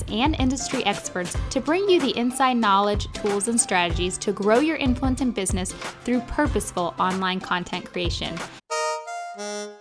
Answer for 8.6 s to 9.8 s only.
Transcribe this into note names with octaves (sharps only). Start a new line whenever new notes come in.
A#4 D#5
F5
G#3